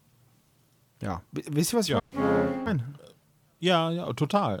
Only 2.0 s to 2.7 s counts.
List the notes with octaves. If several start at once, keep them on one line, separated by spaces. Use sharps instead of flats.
F2 C#3 G#3 C4 C#4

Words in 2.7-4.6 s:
meine? Ja, ja, total.